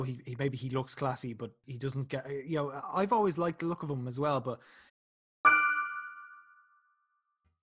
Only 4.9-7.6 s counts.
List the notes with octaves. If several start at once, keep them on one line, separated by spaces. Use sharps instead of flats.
D6 F6 F#6 D7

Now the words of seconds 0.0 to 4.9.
He, he maybe he looks classy, but he doesn't get. You know, I've always liked the look of him as well, but